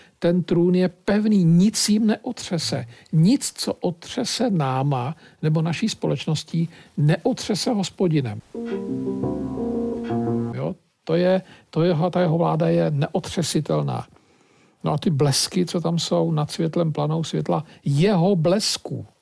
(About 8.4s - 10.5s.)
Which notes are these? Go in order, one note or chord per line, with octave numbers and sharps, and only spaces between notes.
A#3
G3
C3
G3
D2
C3
A#3
A#3
A#3
A#2
A#2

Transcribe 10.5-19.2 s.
Jo? To je, to jeho, ta jeho vláda je neotřesitelná. No a ty blesky, co tam jsou nad světlem planou světla, jeho blesku.